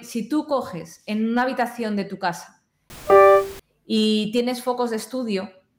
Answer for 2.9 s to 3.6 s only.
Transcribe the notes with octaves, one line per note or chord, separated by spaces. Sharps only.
G4 D5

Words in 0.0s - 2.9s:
si tú coges en una habitación de tu casa